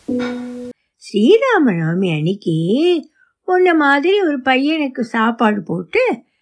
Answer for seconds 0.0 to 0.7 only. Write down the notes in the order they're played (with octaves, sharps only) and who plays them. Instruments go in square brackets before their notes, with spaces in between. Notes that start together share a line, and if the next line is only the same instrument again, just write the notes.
[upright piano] B3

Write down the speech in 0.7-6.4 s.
ஸ்ரீராமநவமி அன்னைக்கு உன்ன மாதிரி ஒரு பையனுக்கு சாப்பாடு போட்டு